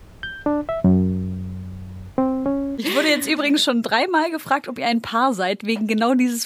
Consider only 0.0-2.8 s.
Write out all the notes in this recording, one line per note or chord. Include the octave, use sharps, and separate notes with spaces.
G6
D4
E5
F#2
C4
C#4